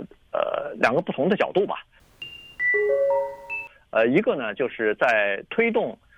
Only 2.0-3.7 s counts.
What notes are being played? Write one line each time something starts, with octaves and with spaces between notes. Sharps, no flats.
F7
B6
G#4
C#5
A#5
E7